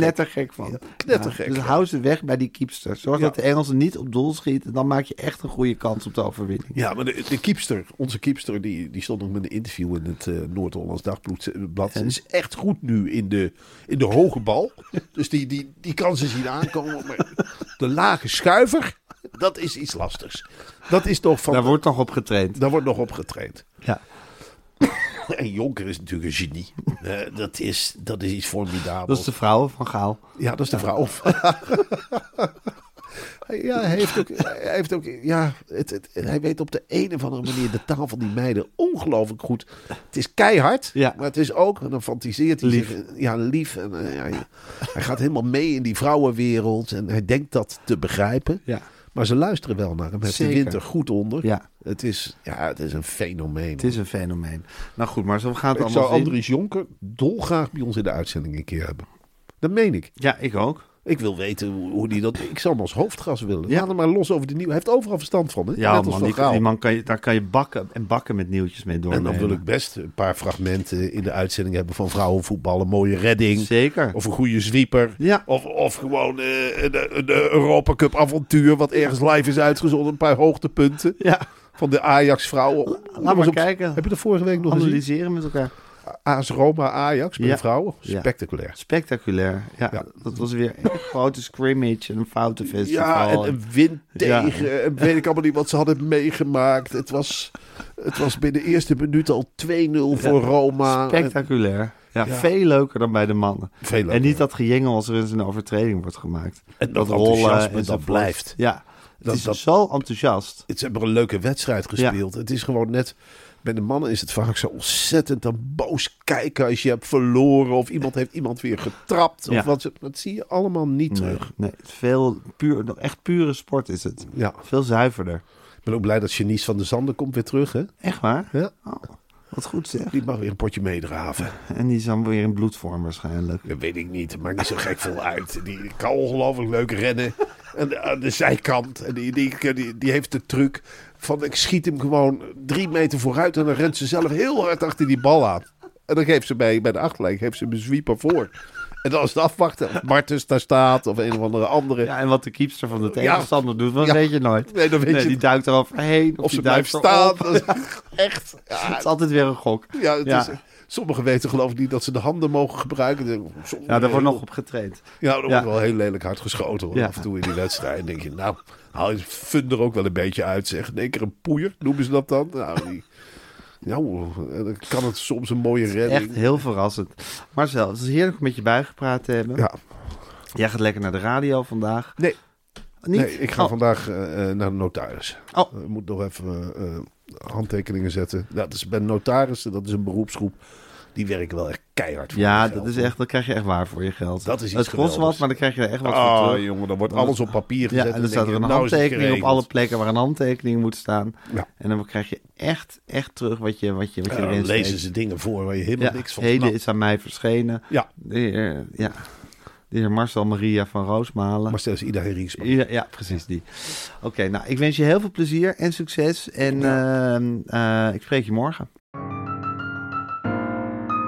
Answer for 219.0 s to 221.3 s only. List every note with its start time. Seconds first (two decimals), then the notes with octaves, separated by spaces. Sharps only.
219.14 G#1 F#2 C#3 C#6
219.30 D6
219.46 E6
219.63 E6
219.79 F6
219.95 F6
220.12 E6
220.28 E6
220.44 A#1 G#2 F3 A#3 F6
221.10 D#6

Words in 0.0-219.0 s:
knettergek van. Ja, knettergek, dus hou ze weg bij die keepster. Zorg Ja. dat de Engelsen niet op doel schieten. Dan maak je echt een goede kans op de overwinning. Ja, maar de, de keepster, onze keepster, die, die stond nog met een interview in het eh, Noord-Hollands Dagblad. Ze is echt goed nu in de, in de hoge bal. Dus die, die, die kan ze zien aankomen. Maar de lage schuiver, dat is iets lastigs. Dat is toch van... Daar wordt nog op getraind. Daar wordt nog op getraind. Ja. En Jonker is natuurlijk een genie. Eh, dat, is, dat is iets formidabels. Dat is de vrouw van Gaal. Ja, dat is de vrouw. ja, hij heeft ook, hij, heeft ook ja, het, het, hij weet op de een of andere manier de taal van die meiden ongelooflijk goed. Het is keihard, Ja. maar het is ook, en dan fantaseert hij Lief. zich, ja, lief. En, eh, hij gaat helemaal mee in die vrouwenwereld en hij denkt dat te begrijpen. Ja. Maar ze luisteren wel naar hem. Heeft de winter goed onder. Ja, Het, is, ja, het is een fenomeen. het is een fenomeen. Nou goed, maar zo gaat het Ik zou allemaal. Andries Jonker dolgraag bij ons in de uitzending een keer hebben. Dat meen ik. Ja, ik ook. Ik wil weten hoe, die dat... Ik zou hem als hoofdgast willen. Ja. Laat hem maar los over de nieuwe. Hij heeft overal verstand van, hè? Ja, Net man, die, man kan je, daar kan je bakken en bakken met nieuwtjes mee En doornemen. dan wil ik best een paar fragmenten in de uitzending hebben van vrouwenvoetbal. Een mooie redding. Zeker. Of een goede sweeper. Ja. Of, of gewoon eh, een, een Europa Cup avontuur wat ergens live is uitgezonden. Een paar hoogtepunten Ja, van de Ajax vrouwen. laat maar kijken. Heb je dat vorige week nog gezien? Analyseren met elkaar. AS Roma Ajax bij Ja. vrouwen. Ja. Spectaculair. Spectaculair. Ja, Ja. dat was weer een grote scrimmage en een foutenfestival. Ja, en een wind Ja. tegen. En weet ik allemaal niet wat ze hadden meegemaakt. Het was, het was binnen de eerste minuut al 2-0 voor Roma. Spectaculair. Ja, veel leuker dan bij de mannen. Veel leuker. En niet dat gejengel als er eens een overtreding wordt gemaakt. En dat dat enzovoort. blijft. Ja, het Dat- is dat- zo enthousiast. Het, ze hebben een leuke wedstrijd gespeeld. Het is gewoon net... Bij de mannen is het vaak zo ontzettend dan boos kijken als je hebt verloren. Of iemand heeft iemand weer getrapt. Of Ja. wat, dat zie je allemaal niet Nee, terug. nee, veel puur, echt pure sport is het. Ja. Veel zuiverder. Ik ben ook blij dat Janice van der Zanden komt weer terug. Hè? Echt waar? Ja. Oh, wat goed zeg. Die mag weer een potje meedraven. En die is dan weer in bloedvorm waarschijnlijk. Dat weet ik niet. Maakt niet zo gek veel uit. Die kan ongelooflijk leuk rennen. En de- aan de zijkant. En die, die, die, die heeft de truc van ik schiet hem gewoon drie meter vooruit. En dan rent ze zelf heel hard achter die bal aan. En dan geeft ze bij, bij de achterlijn geeft ze een sweeper voor. En dan is het afwachten of Martens daar staat of een of andere andere. Ja, en wat de keepster van de tegenstander doet, dat Ja. weet je nooit. Nee, dan weet je die duikt er overheen. Of, of ze blijft staan. echt. Het is altijd weer een gok. ja, het. Is, sommigen weten geloof ik niet dat ze de handen mogen gebruiken. Ja, daar wordt nog op getraind. Ja, er Ja. wordt wel heel lelijk hard geschoten hoor, Ja. af en toe in die wedstrijd. Dan denk je, nou, haal je fun er ook wel een beetje uit. Zeg. In één keer een poeier, noemen ze dat dan. Nou, die, nou, dan kan het soms een mooie redding. Echt heel verrassend. Marcel, het is heerlijk om met je bijgepraat te hebben. Ja, Jij gaat lekker naar de radio vandaag. nee, Niet? nee, ik ga Oh. vandaag eh, eh, naar de notaris. Oh. Ik moet nog even eh, handtekeningen zetten. Ja, dat is bij notarissen, dat is een beroepsgroep. Die werken wel echt keihard voor Ja, dat is echt, dan krijg je echt waar voor je geld. Dat is iets Het kost wat, maar dan krijg je er echt wat voor Ah, terug. jongen, dan wordt alles op papier gezet. Ja, en dan staat er een nou is handtekening op alle plekken waar een handtekening moet staan. Ja. En dan krijg je echt, echt terug wat je, wat je, wat je erin lezen steekt. ze dingen voor waar je helemaal Ja, niks van heden is aan mij verschenen. Ja, De heer, ja, de heer Marcel Maria van Roosmalen. Ida Heringsma. Ja, ja, precies die. Oké, nou, ik wens je heel veel plezier en succes. En ehm, eh, ik spreek je morgen.